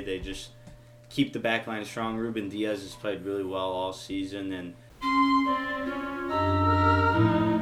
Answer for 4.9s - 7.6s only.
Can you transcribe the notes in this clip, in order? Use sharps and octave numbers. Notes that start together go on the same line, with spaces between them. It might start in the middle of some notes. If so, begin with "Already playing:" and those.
C#4 C6
C4 D5
C#4 F4
F#2 D4 G4 D#5 A#5 E6
G4 A#4
A2 F3 D#4 E4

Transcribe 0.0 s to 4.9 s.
They just keep the back line strong. Ruben Dias has played really well all season, and